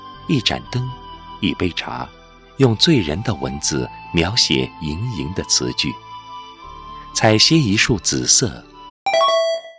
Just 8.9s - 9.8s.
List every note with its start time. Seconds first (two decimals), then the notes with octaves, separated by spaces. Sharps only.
9.06 G5
9.14 E5
9.21 C#6
9.28 E5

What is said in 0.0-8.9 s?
一盏灯，一杯茶，用醉人的文字描写盈盈的词句。采撷一束紫色，